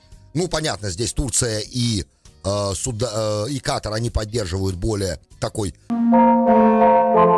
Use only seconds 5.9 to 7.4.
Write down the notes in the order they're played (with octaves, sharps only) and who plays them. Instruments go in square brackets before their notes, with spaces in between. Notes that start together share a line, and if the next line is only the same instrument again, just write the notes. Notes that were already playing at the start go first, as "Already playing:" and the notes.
Already playing: [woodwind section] A#3
[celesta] C5 F5 A#5
[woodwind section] A3 [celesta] C5 F5 A#5
[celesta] C5 F5 A#5
[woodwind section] F3 [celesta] A4 E5 A5 C6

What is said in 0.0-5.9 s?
Ну, понятно, здесь Турция и, э, Суда, э, и Катар, они поддерживают более такой